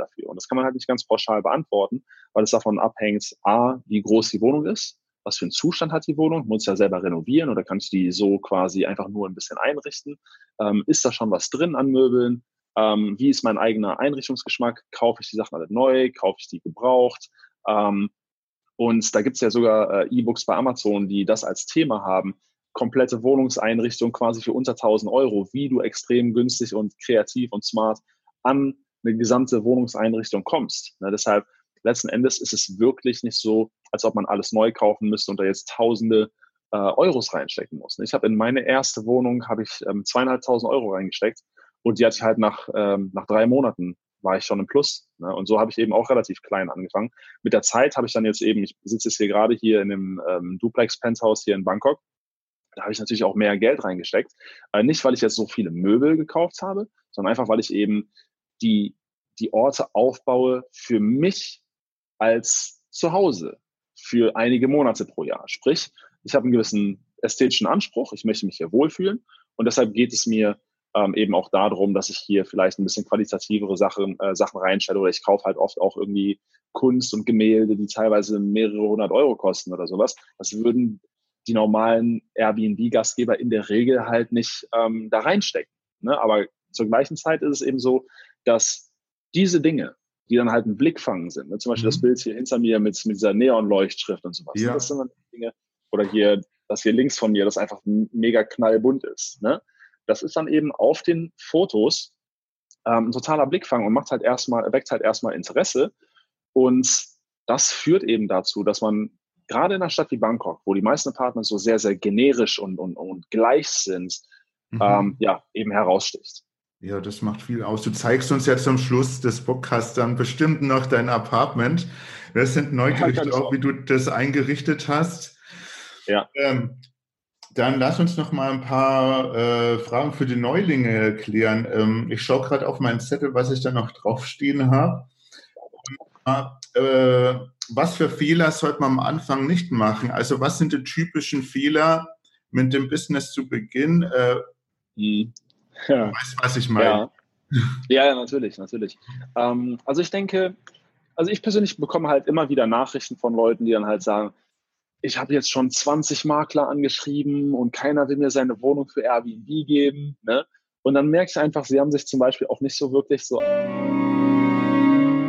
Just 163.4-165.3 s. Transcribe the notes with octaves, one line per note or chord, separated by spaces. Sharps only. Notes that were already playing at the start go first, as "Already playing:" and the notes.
Already playing: B2 G3 B3 D4
C#4 D#4
D3 G3 C4